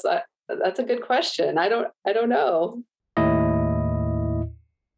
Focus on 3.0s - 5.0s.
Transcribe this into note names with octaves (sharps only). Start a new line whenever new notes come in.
D#2 A2 E4 D#5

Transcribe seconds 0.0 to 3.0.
I, that's a good question. I don't I don't know.